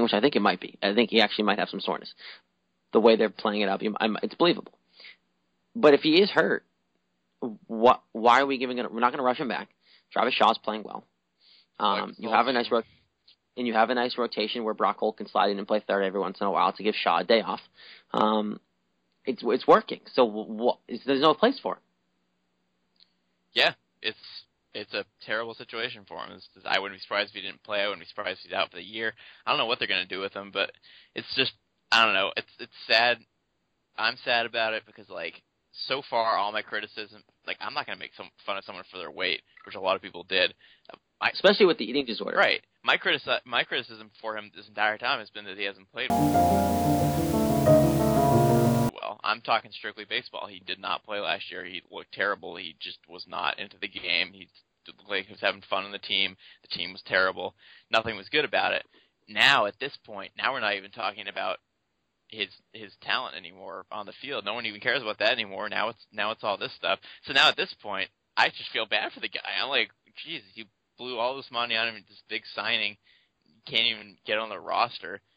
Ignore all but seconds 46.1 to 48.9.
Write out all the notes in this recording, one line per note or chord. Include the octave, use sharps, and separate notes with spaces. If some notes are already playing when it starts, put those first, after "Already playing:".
Already playing: F2 G3 A#3 F5 G#5
D3
F2 F5
G3
A#3
D3
D2
E3
A3
C#3
D2 D#5
E3
A3
C#3
A#2
A#3
A#2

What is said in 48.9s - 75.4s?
well. I'm talking strictly baseball. He did not play last year. He looked terrible. He just was not into the game. He looked like he was having fun on the team. The team was terrible. Nothing was good about it. Now at this point, now we're not even talking about his his talent anymore on the field. No one even cares about that anymore. Now it's now it's all this stuff. So now at this point, I just feel bad for the guy. I'm like, Jesus, you blew all this money on him, this big signing, can't even get on the roster.